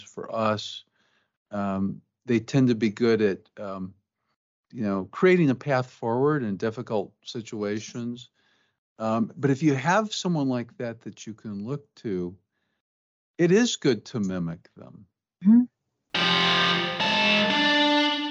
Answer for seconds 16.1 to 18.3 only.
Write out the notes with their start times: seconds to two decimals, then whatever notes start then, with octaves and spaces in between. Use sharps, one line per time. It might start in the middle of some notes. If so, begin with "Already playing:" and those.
16.15 F3 G4
17.00 G#3 A5
17.50 D4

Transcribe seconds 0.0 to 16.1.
for us. Um, they tend to be good at, um, you know, creating a path forward in difficult situations. Um, but if you have someone like that that you can look to, it is good to mimic them. Mm-hmm.